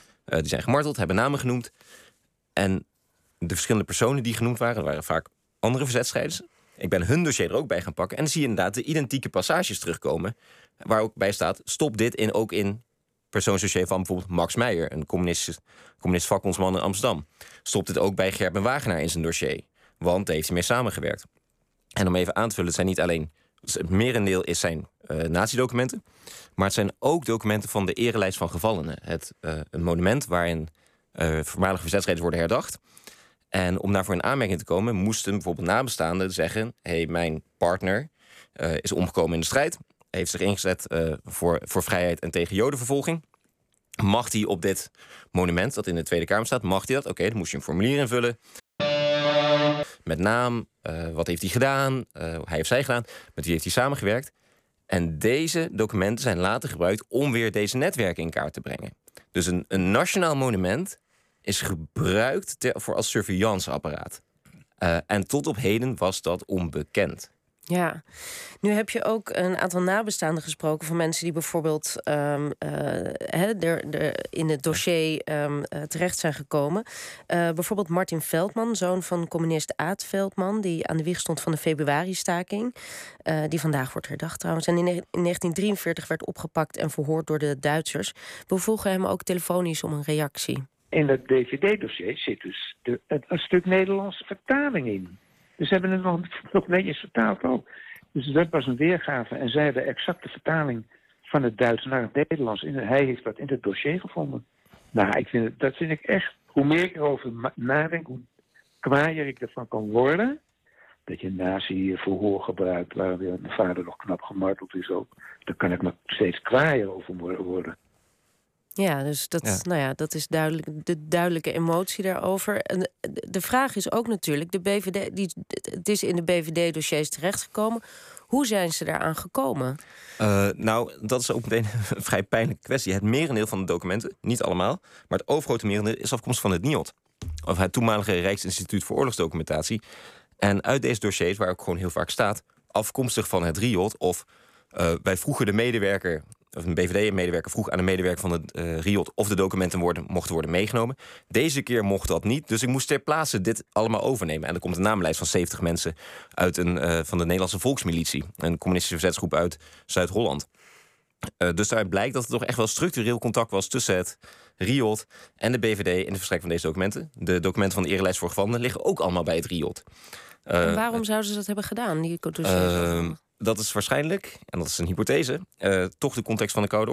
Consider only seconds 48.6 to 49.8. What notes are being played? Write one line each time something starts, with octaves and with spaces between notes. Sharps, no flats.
D3 D5